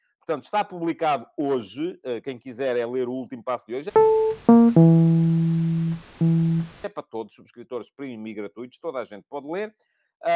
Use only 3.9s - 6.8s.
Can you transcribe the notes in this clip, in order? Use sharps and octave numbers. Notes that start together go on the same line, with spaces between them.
A4
A#3
E3
E3